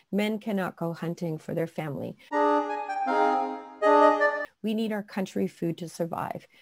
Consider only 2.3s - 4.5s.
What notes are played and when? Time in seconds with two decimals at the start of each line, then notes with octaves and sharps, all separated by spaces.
2.32 D4 G#4 A#5
2.69 G#5
2.89 G5
3.07 C4 D#4 G#4 F5
3.82 D4 G#4 D#5
4.01 D#5
4.20 D5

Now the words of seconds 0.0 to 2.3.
Men cannot go hunting for their family.